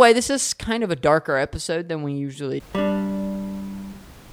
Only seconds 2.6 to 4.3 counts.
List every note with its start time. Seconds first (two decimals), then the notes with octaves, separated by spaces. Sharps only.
2.75 G3 D4